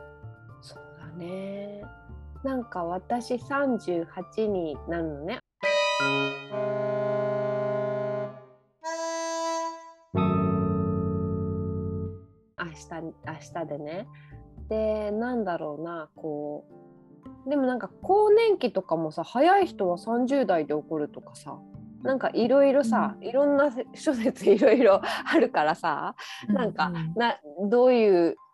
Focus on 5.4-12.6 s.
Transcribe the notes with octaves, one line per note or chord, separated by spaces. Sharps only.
D5 D#5 B5 B6 D7
C#3 F6
C3 G#3
E4
G#1 F#2 A3 A4 D#6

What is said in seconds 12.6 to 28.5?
明日明日でね。でなんだろうなこう。でもなんか更年期とかもさ早い人は30代で起こるとかさ なんかいろいろさ、いろんな諸説いろいろあるからさ、なんかなどういう